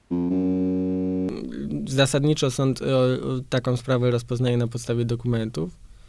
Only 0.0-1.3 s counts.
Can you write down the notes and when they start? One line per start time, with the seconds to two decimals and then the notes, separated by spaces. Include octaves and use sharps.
0.10 F2
0.30 F#2